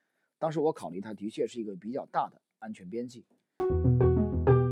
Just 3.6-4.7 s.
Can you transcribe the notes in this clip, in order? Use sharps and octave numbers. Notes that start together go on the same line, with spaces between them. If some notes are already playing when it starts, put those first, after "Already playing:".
Already playing: F#4
E2
B2
E2 F#4
G#3
E2
B2 G4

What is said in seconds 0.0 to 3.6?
当时我考虑，它的确是一个比较大的安全边际。